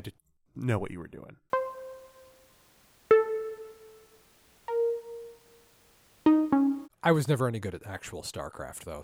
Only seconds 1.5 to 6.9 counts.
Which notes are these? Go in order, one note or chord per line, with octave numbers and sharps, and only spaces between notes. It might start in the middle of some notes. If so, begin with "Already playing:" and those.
C5
A4
A#4
D#4
C#4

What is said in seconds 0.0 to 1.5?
to know what you were doing.